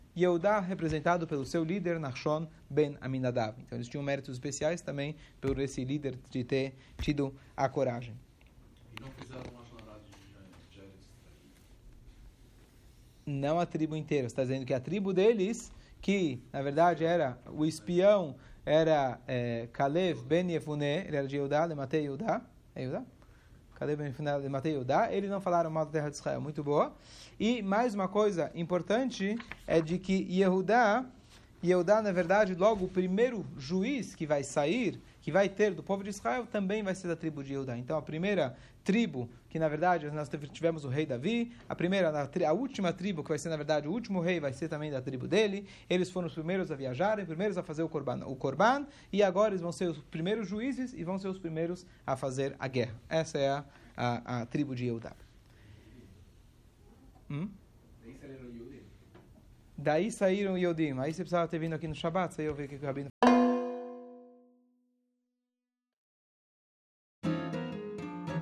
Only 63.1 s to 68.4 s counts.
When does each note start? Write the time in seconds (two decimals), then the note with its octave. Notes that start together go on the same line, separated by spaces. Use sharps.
63.23 B3 F4
67.23 E3 A3 C4 C#4 D#4 F4
67.53 F#3 B3 A#4 C5
67.72 G#3
67.98 F3 D4
68.27 D#3 E3 B3 D4 G4 C#5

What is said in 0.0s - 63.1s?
Yehudá, representado pelo seu líder, Nachshon ben Aminadav. Então eles tinham méritos especiais também por esse líder de ter tido a coragem. E não fizeram uma não a tribo inteira. Está dizendo que a tribo deles, que na verdade era o espião, era é, Kalev ben Yefune, ele era de Yudá, Lematei Yudá. É Yudá? Kalev ben Yefune, Lematei Yudá. Eles não falaram mal da terra de Israel. Muito boa. E mais uma coisa importante é de que Yehudá, Yehudá, na verdade, logo o primeiro juiz que vai sair que vai ter do povo de Israel também vai ser da tribo de Judá. Então a primeira tribo, que na verdade nós tivemos o rei Davi, a primeira, a última tribo, que vai ser na verdade o último rei, vai ser também da tribo dele. Eles foram os primeiros a viajarem, primeiros a fazer o korban, o korban e agora eles vão ser os primeiros juízes e vão ser os primeiros a fazer a guerra. Essa é a, a, a tribo de Judá. Hum? Daí saíram Yodim. Aí você precisava ter vindo aqui no Shabbat, você ia ver o que o Rabino